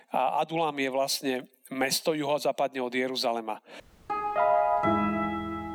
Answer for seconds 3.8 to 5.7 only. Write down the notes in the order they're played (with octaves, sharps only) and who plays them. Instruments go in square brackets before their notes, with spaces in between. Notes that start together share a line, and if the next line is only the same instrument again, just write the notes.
[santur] G#4
[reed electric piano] D#5 F5 B5
[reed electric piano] E2 G#2 E4 [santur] E5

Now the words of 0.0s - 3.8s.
A Adulam je vlastne mesto juhozápadne od Jeruzalema.